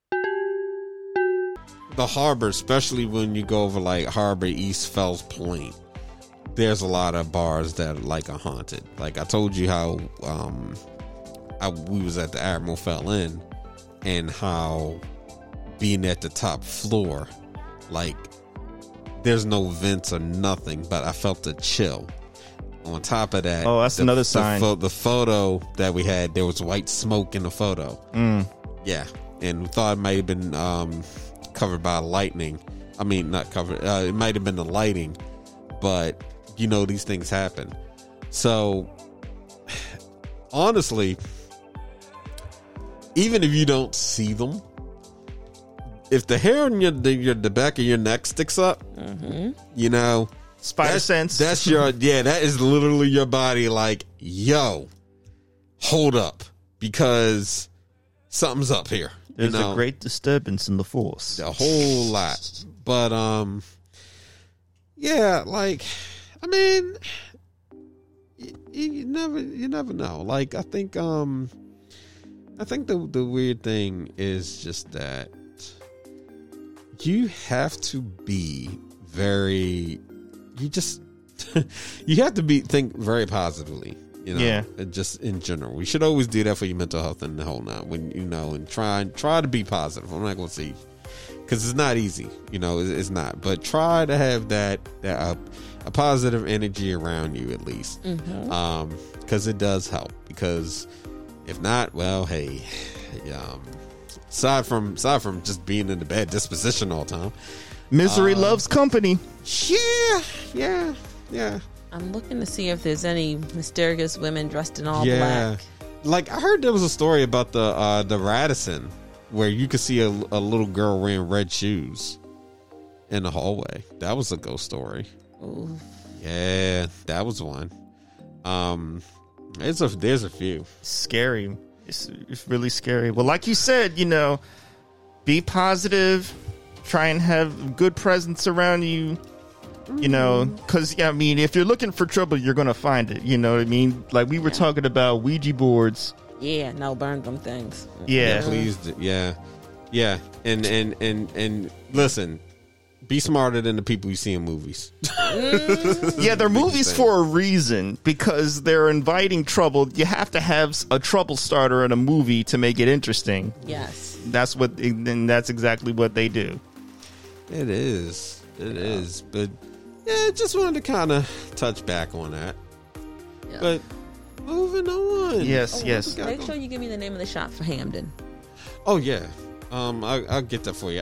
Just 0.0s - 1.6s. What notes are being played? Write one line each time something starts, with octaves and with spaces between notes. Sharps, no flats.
F#4
G4
F#4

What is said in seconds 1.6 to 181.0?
the harbor, especially when you go over like Harbor East Fells Point, there's a lot of bars that like are haunted. Like I told you how um I, we was at the Admiral Fell Inn and how being at the top floor, like there's no vents or nothing, but I felt a chill. On top of that, Oh, that's the- another the sign. pho- The, photo that we had, there was white smoke in the photo. Mm. Yeah, and we thought it might have been um, covered by lightning. I mean, not covered. Uh, it might have been the lighting, but you know these things happen. So, honestly, even if you don't see them, if the hair on your the, your the back of your neck sticks up, you know spider that's, sense. That's your yeah. That is literally your body. Like yo, hold up, because something's up here. There's you know? a great disturbance in the force. a whole lot. But um, yeah, like I mean, you, you never you never know. Like I think um, I think the the weird thing is just that you have to be very you just you have to be think very positively you know Yeah. and just in general we should always do that for your mental health and the whole nine when you know and try try to be positive i'm not gonna say because it's not easy you know it's, it's not but try to have that that uh, a positive energy around you at least. Um because it does help. Because if not well hey um aside from aside from just being in the bad disposition all the time Misery Uh, loves company. yeah yeah yeah. I'm looking to see if there's any mysterious women dressed in all yeah. black. like i heard there was a story about the uh the radisson where you could see a, a little girl wearing red shoes in the hallway. That was a ghost story Yeah, that was one. Um, there's a there's a few. scary. It's, it's really scary. Well, like you said, you know, be positive. Try and have good presence around you. You know, because yeah, I mean, if you're looking for trouble, you're gonna find it. You know what I mean? Like we were talking about Ouija boards. Yeah, no, burn them things. Yeah, Please, yeah, yeah, and and and and listen, be smarter than the people you see in movies. Mm. yeah, they're movies thing. for a reason because they're inviting trouble. You have to have a trouble starter in a movie to make it interesting. Yes. That's what, and that's exactly what they do. It is. It is. But yeah, just wanted to kind of touch back on that. Yeah. But moving on. Yes, Oh, yes. Make sure you give me the name of the shop for Hampden. Oh yeah. Um, I, I'll get that for you.